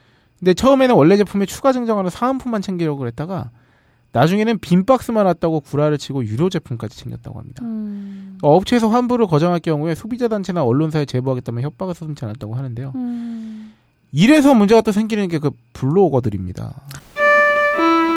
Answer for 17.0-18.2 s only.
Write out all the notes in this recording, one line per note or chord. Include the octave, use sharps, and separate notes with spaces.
D5
E4